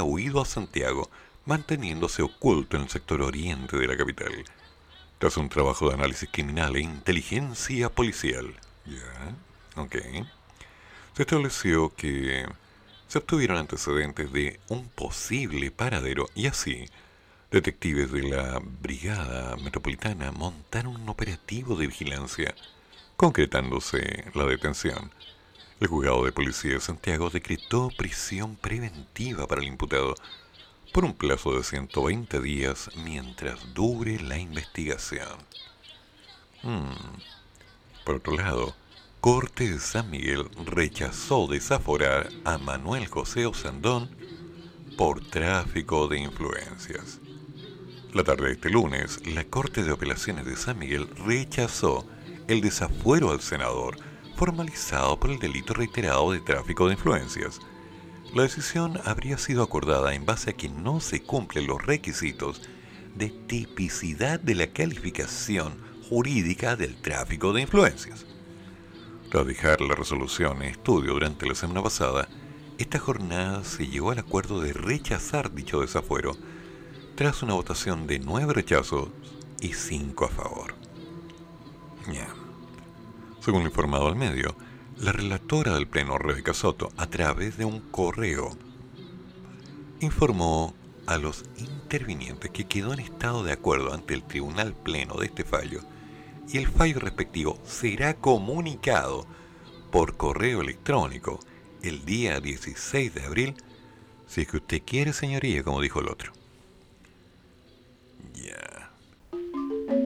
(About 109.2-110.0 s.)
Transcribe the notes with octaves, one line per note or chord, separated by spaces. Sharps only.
F4
C#4 D6
A4
A#3 C4 C#5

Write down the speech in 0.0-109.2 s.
huido a Santiago, manteniéndose oculto en el sector oriente de la capital, tras un trabajo de análisis criminal e inteligencia policial. ¿Ya? Ok. Se estableció que se obtuvieron antecedentes de un posible paradero y así, detectives de la Brigada Metropolitana montaron un operativo de vigilancia, concretándose la detención. El juzgado de policía de Santiago decretó prisión preventiva para el imputado por un plazo de 120 días mientras dure la investigación. Hmm. Por otro lado, Corte de San Miguel rechazó desaforar a Manuel José Osandón por tráfico de influencias. La tarde de este lunes, la Corte de Apelaciones de San Miguel rechazó el desafuero al senador formalizado por el delito reiterado de tráfico de influencias. La decisión habría sido acordada en base a que no se cumplen los requisitos de tipicidad de la calificación jurídica del tráfico de influencias. Tras dejar la resolución en estudio durante la semana pasada, esta jornada se llegó al acuerdo de rechazar dicho desafuero tras una votación de nueve rechazos y cinco a favor. Ya. Según lo informado al medio, la relatora del Pleno, Rebeca Soto, a través de un correo, informó a los intervinientes que quedó en estado de acuerdo ante el Tribunal Pleno de este fallo y el fallo respectivo será comunicado por correo electrónico el día 16 de abril, si es que usted quiere, señoría, como dijo el otro. Ya.